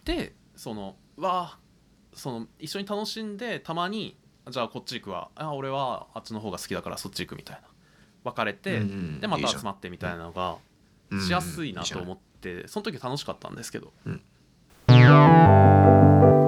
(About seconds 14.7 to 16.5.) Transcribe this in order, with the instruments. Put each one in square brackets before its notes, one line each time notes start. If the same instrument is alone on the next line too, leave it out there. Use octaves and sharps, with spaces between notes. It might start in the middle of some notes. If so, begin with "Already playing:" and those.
[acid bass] B2 [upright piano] D3
[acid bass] D3 [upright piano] B3 G4 E5
[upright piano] D3 [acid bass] E3
[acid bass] G2 [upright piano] B3 G4 E5
[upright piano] D3
B3 G4 E5
D3
B3 G4 E5